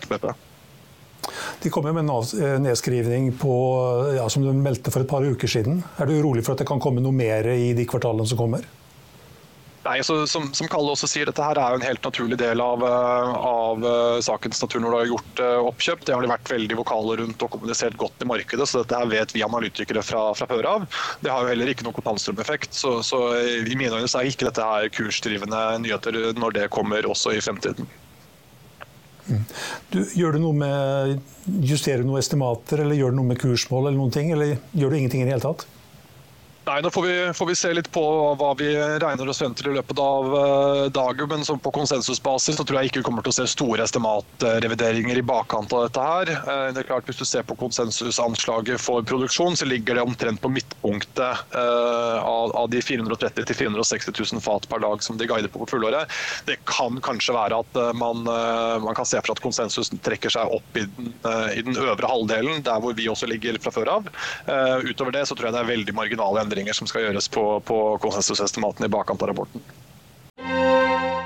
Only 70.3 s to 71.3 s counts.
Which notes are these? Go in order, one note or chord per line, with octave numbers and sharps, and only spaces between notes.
F2 C4 C5 A#5